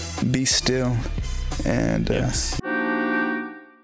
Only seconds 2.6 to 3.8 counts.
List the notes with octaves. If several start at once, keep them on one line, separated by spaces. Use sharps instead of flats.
F3 A#3 D4 D#4 F#4 G4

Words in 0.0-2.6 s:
be still and uh, Yes.